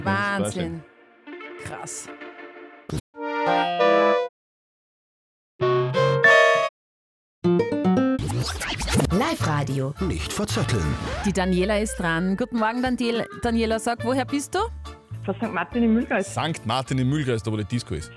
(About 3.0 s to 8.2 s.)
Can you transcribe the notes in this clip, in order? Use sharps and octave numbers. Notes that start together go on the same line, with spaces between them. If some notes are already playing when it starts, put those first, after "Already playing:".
D4 A#4
F3 G5
G#3 E4 B4 D5
C3 F#4 D#5
C#3 F#3 A#4 C5
C#5 D#5 E5 A6
F3
A#4
D4
F#3
C4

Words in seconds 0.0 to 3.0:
Wahnsinn. Krass.